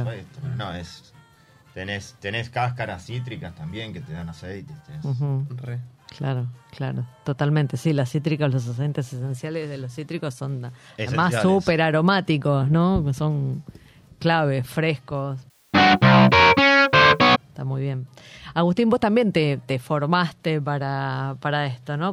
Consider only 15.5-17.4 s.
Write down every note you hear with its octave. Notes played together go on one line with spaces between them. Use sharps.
G2 F#4
C2
A#4 C#5
C#4
D3 C5
B3 C#5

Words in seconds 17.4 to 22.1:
Está muy bien. Agustín, vos también te, te formaste para, para esto, ¿no?